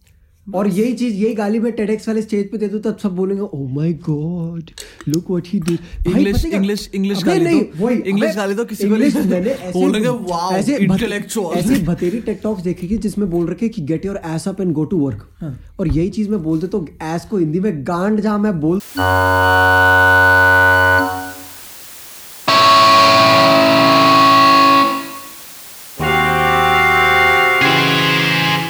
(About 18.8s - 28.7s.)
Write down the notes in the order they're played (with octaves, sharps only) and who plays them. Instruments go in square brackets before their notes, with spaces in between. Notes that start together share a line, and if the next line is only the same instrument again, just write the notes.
[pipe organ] F#2 F#6
[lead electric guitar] C#4 E4
[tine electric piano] D#2 [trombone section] C3 C4 G4 [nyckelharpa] F#4 F5
[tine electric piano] C#3 E3 [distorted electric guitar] G#4 C5